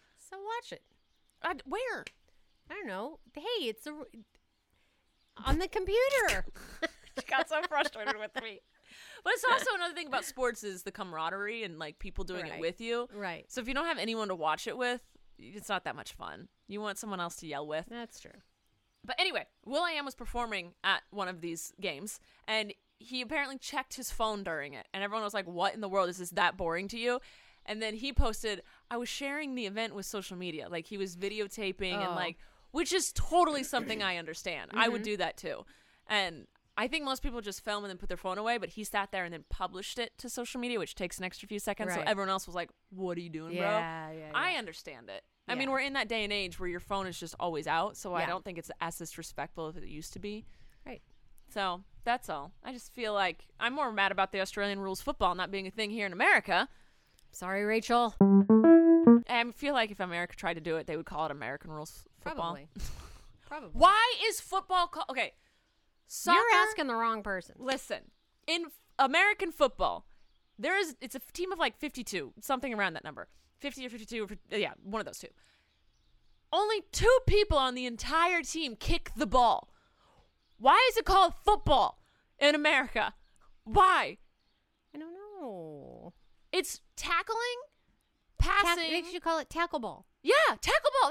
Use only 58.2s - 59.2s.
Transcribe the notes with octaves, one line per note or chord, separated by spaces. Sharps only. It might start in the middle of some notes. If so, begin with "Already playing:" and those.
G3
A3
E4
A#3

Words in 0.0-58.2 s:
So watch it. I, where? I don't know. Hey, it's a on the computer. She got so frustrated with me. But it's also another thing about sports is the camaraderie and like people doing it with you. Right. So if you don't have anyone to watch it with, it's not that much fun. You want someone else to yell with. That's true. But anyway, Will I Am was performing at one of these games, and he apparently checked his phone during it, and everyone was like, "What in the world is this that boring to you?" And then he posted, "I was sharing the event with social media, like he was videotaping and Oh. like, which is totally something I understand. I would mm-hmm. do that too, and." I think most people just film and then put their phone away, but he sat there and then published it to social media, which takes an extra few seconds. So everyone else was like, "What are you doing, bro?" Yeah, yeah, I understand it. I mean, we're in that day and age where your phone is just always out, so I don't think it's as disrespectful as it used to be. Right. So that's all. I just feel like I'm more mad about the Australian rules football not being a thing here in America. Sorry, Rachel.